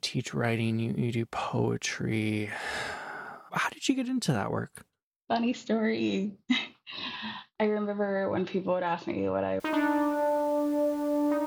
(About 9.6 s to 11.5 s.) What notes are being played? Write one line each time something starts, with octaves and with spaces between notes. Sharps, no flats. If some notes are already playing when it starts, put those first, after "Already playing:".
D#4
D4
D#4